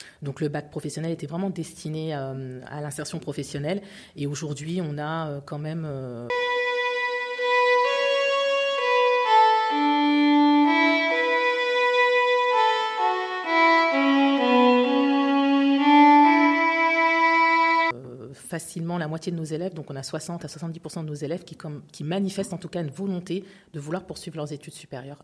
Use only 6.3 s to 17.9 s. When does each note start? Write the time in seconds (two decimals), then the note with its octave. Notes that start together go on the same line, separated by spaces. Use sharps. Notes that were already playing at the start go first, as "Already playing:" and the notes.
Already playing: B4
7.40 B4
7.87 C#5
8.80 B4
9.26 A4
9.73 D4
10.66 E4
11.13 B4
12.53 A4
13.00 F#4
13.46 E4
13.93 C#4
14.39 B3
14.86 C#4
15.79 D4
16.26 E4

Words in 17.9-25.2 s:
facilement la moitié de nos élèves, donc on a 60 à 70% de nos élèves qui, comme, qui manifestent en tout cas une volonté de vouloir poursuivre leurs études supérieures